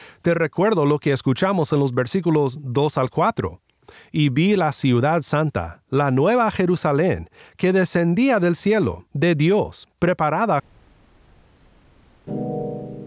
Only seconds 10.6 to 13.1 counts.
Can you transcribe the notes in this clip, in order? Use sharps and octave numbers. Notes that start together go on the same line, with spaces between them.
C3 D#3 G3 G#3 B3